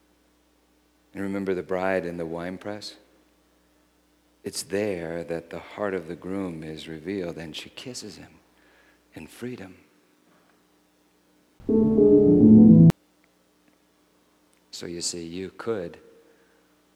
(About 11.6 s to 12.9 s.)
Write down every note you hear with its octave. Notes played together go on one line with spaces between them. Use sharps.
A3
D3
G#3
D3
F3
A2
B3
E3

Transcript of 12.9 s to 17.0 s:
So you see, you could